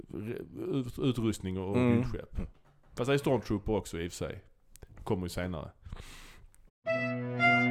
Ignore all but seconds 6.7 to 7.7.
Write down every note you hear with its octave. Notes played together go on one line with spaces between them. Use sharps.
B2 B3 E5
F5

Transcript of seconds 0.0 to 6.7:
utrustning och mm. rymdskepp. Fast det är Stormtrooper också i och för sig. Kommer ju senare.